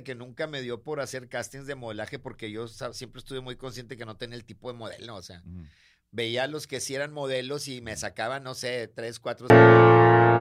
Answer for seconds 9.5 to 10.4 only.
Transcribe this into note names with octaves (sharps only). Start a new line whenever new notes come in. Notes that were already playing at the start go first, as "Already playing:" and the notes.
Already playing: A#2 F3 A3 C#4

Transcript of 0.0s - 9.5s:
que nunca me dio por hacer castings de modelaje porque yo siempre estuve muy consciente que no tenía el tipo de modelo. O sea, veía a los que sí eran modelos y me sacaban, no sé, 3, 4